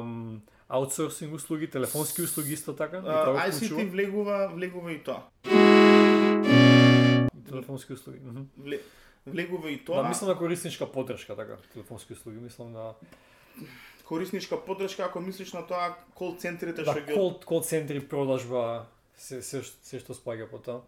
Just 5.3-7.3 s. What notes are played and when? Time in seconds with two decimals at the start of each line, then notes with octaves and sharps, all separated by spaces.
5.48 G#3 E4 F#4
6.46 B2 C#4 D5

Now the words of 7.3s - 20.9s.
И телефонски услуги. Mm -hmm. Вле, влегува и тоа. Да, мислам на корисничка поддршка, така, телефонски услуги, мислам на корисничка поддршка, ако мислиш на тоа кол центрите да, што ги кол, кол центри продажба се, се, се што спаѓа по тоа.